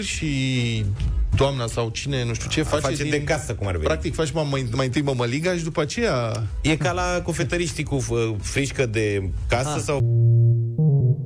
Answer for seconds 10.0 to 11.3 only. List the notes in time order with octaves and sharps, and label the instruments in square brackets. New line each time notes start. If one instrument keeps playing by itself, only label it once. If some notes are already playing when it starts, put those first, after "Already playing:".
Already playing: [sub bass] A#2
D#3
C#3
B2